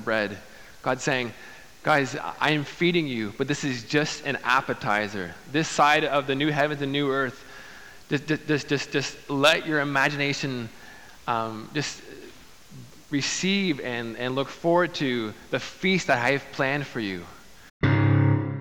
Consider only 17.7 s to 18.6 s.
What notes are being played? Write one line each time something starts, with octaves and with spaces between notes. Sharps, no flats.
G#2 C#3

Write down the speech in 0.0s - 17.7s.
bread. God's saying, Guys, I am feeding you, but this is just an appetizer. This side of the new heavens and new earth, just, just, just, just let your imagination um, just receive and, and look forward to the feast that I have planned for you.